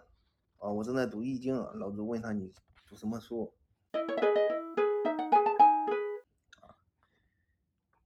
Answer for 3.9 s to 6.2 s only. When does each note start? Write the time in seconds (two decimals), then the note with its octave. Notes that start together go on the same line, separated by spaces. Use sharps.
3.94 E4 D#5
4.09 C#5
4.17 E5
4.22 G#4 B4 D#5
4.36 D#5
4.50 E4
4.77 G#4 B4
5.05 D#4 E5
5.19 F#5
5.32 B4 G#5
5.35 G#4
5.46 A5
5.59 D#4 G#5
5.87 G#4 B4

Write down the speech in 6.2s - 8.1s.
啊